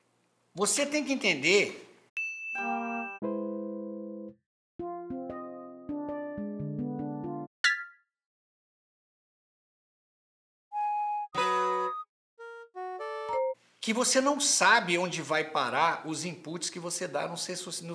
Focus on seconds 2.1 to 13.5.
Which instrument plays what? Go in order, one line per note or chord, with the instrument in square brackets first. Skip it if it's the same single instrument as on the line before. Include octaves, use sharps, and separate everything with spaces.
[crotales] E7
[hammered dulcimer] G3 G5 [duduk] A#3
[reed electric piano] G#3 E4 B4 C5
[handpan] F4
C4
D#5
D4
D5
G#3
D3
B3
D4
F4
[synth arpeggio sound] F6 G#6 A6 B6
[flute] G#5
[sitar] F#3 B4 [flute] D#6
[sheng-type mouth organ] A#4
F#4
A4 D5
[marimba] C5 A#5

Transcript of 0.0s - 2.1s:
Você tem que entender